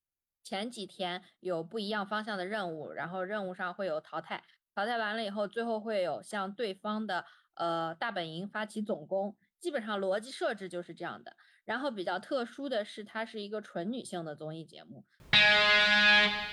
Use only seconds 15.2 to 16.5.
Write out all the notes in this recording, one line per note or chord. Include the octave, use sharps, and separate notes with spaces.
G#3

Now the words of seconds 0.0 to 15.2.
前几天有不一样方向的任务，然后任务上会有淘汰，淘汰完了以后，最后会有向对方的呃大本营发起总攻。基本上逻辑设置就是这样的。然后比较特殊的是，它是一个纯女性的综艺节目。